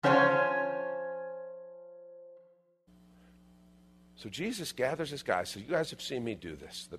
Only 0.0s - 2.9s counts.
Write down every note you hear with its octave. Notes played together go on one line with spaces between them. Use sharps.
F3 C#4 C5 C#5 F#5 G#5